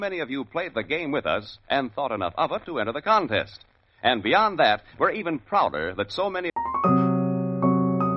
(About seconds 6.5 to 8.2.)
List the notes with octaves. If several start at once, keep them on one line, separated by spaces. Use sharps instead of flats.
A#5
C6
C#6
C3 F#3 D#6
C3 F#3 C#6
D#6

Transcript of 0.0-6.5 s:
many of you played the game with us and thought enough of it to enter the contest. And beyond that, we're even prouder that so many